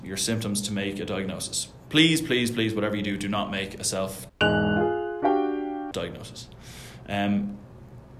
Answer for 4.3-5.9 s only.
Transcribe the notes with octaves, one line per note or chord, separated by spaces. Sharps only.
E1 G#2 G#3 F#6 F7
F4 G#4
D4 F#4 G4 F5 G5